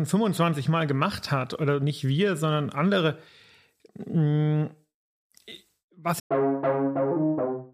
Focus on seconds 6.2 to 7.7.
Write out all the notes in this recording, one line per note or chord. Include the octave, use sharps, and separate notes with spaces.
C#3
C#3
C#3
F3
D#3
C3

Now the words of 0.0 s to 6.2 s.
25 Mal gemacht hat, oder nicht wir, sondern andere, hm, was